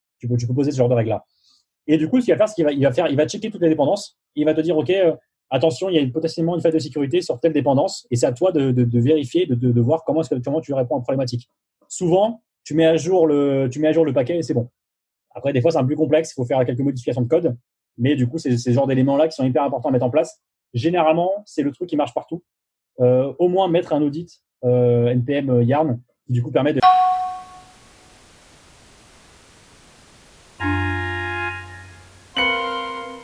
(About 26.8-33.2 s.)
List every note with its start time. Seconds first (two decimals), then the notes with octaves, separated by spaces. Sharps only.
26.83 F#5 C#6
30.60 F#2 D4 F4 G#5 A#5
32.37 C4 A#4 B4 F5 C6 C#7 F#7